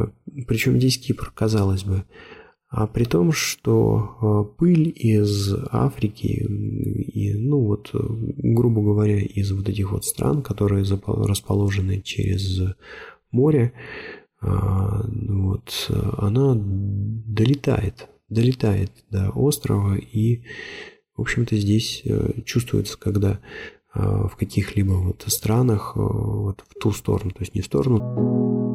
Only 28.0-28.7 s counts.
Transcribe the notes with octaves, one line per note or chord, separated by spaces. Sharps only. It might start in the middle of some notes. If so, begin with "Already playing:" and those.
Already playing: B2 G#3
B2 G#3 B3 F#4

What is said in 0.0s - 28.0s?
причем здесь Кипр, казалось бы. А при том, что э, пыль из Африки и, ну вот, грубо говоря, из вот этих вот стран, которые расположены через море, а, вот, она долетает, долетает до острова и в общем-то, здесь э, чувствуется, когда э, в каких-либо вот странах, э, вот в ту сторону, то есть не в сторону